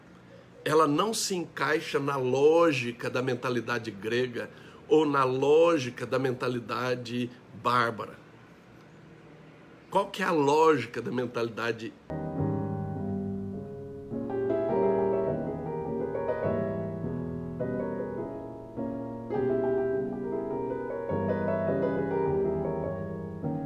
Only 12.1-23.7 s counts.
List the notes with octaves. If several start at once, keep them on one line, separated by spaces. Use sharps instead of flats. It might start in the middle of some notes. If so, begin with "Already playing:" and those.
Already playing: E2 D#3 G3 C#4 B4 D#5
G#2 D#3 G3 C#4
G2 G3 B3
C#3 G#3 C#4
A#2 G#3 C#4
G4
E4 G#4
A#2 G3 A#3 C#4 G4 A#4
E4 G#4
G4
C#5 E5
E2 D#3 A#3 C#4 B4 D#5
G#4 B4
G4 A#4
A#2 A#3 C#4 G4 A#4
G#4 B4
A#4 C#5
B4 D#5
G#2 E3 G3 A#3 C#5 E5
E2 B2 G#3
B2 G3 C#4 B4 D#5
A#4 C#5
G#4 B4
A#2 A#3 C#4 E4 G#4
A#2 A#3 C#4
G#4
B2 G#3 C#4 G4
E4
G4
G4
C#3 G3 B3
G4
A#4
E4 G#4
B2 G#3 C#4 G4 A#4
G#4 B4
A#4 C#5
G2 E3 G#3 B3 A#4 C#5
B4 D#5
C#5 E5
C#3 E3 G3 C#4 B4 D#5
G#4 B4
G#4 B4
G4 A#4
E2 D#3 G3 G4
E4 G#4
A#4 C#5
G2 E3 G#3 A#4 C#5
D#3 A#3 C#4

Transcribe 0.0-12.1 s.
ela não se encaixa na lógica da mentalidade grega ou na lógica da mentalidade bárbara. Qual que é a lógica da mentalidade